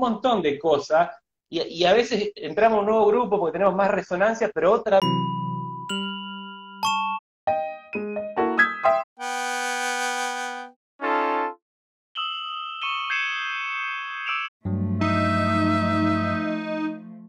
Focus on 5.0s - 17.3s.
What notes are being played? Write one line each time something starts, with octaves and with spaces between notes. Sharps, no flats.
C3 E3 F#3 B5
G3 F6 F7 F#7
A5 C#6 E7
D#5 G5
G#3 D#7
D#5
A#3 E4 F#4 A4 A#4 A5
D#6 E6 G6 G#6 B6
E5 G5 C6 D#6
B3 G5
C#4 D#4 F4 A4 A5
D#6 E6 E7 F#7 G7
C#6 C#7 D#7 E7 G7
G6 G#6 C7 C#7 E7
D6 E6 D7 E7 F7
G2 F3 F#3 A3
D#4 E5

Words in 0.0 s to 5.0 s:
montón de cosas y, a veces entramos a un nuevo grupo porque tenemos más resonancia, pero otra